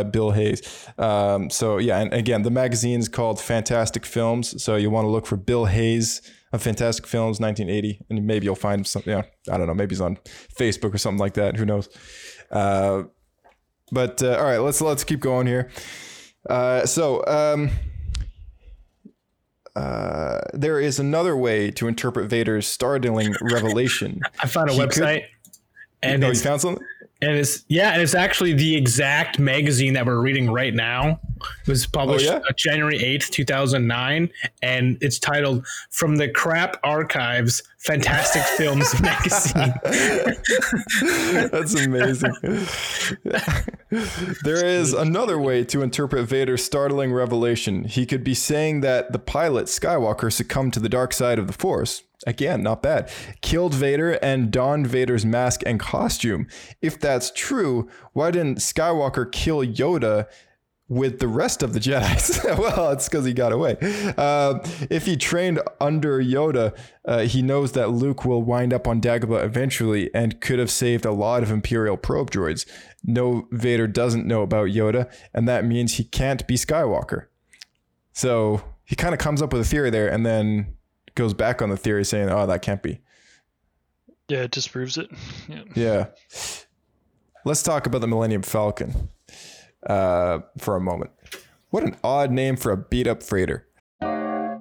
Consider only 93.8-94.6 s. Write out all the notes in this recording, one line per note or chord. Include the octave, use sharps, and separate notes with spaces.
C3 A3 D#4 G4 C#5 F5 F#5 D6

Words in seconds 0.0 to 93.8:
Bill Hayes. Um, so yeah, and again, the magazine is called Fantastic Films. So you want to look for Bill Hayes of Fantastic Films, 1980, and maybe you'll find something. Yeah, I don't know. Maybe he's on Facebook or something like that. Who knows? Uh, but uh, all right, let's let's keep going here. Uh, so. Um, uh, there is another way to interpret Vader's startling revelation. I found a He could- website, and oh, you found something? And it's yeah, and it's actually the exact magazine that we're reading right now. It was published Oh, yeah? uh, January eighth, two thousand nine, and it's titled "From the Crap Archives: Fantastic Films Magazine." That's amazing. there is another way to interpret Vader's startling revelation. He could be saying that the pilot Skywalker succumbed to the dark side of the Force. Again, not bad. Killed Vader and donned Vader's mask and costume. If that's true, why didn't Skywalker kill Yoda with the rest of the Jedi. well, it's because he got away. Uh, if he trained under Yoda, uh, he knows that Luke will wind up on Dagobah eventually and could have saved a lot of Imperial probe droids. No, Vader doesn't know about Yoda, and that means he can't be Skywalker. So he kind of comes up with a theory there and then goes back on the theory saying, oh, that can't be. yeah it disproves it yeah. Yeah. Let's talk about the Millennium Falcon uh, for a moment. What an odd name for a beat up freighter.